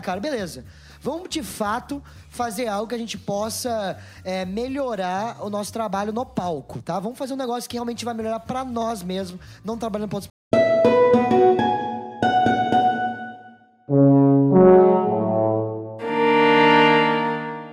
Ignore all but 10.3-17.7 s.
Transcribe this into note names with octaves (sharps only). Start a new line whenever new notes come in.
E5
B4
B3
F#4
G#5
F#5
F#5
F#5
C#3
F#3 G#3
A2
D#3 A#3 D4